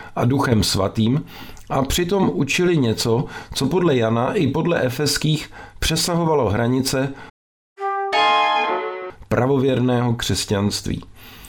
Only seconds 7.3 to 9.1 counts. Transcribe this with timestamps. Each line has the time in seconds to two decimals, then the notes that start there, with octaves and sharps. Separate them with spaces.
7.78 G4
8.13 D#4 A4 F5 G#5 A5 C6
8.67 F#3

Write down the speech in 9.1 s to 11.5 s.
pravověrného křesťanství.